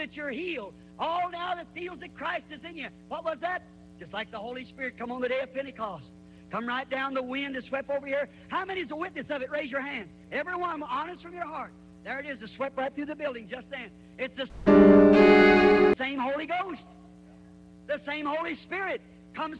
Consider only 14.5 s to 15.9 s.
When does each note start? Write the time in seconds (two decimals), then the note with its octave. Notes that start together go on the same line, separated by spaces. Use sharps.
14.66 G3 G#3 D4
15.13 F#4 G#4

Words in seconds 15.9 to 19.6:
same Holy Ghost. The same Holy Spirit comes